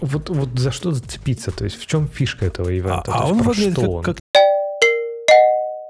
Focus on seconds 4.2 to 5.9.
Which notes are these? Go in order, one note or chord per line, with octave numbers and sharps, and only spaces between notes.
D5 G5
A#4 C7
D#5 F#5 C7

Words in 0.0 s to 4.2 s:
вот, вот за что зацепиться? То есть в чем фишка этого ивента? А, а он выглядит как, он? как